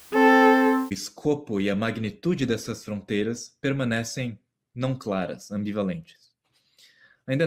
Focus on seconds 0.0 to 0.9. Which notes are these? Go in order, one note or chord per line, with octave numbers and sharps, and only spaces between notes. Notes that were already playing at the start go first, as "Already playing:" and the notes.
C4 A4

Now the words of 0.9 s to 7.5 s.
escopo e a magnitude dessas fronteiras permanecem não claras, ambivalentes. Ainda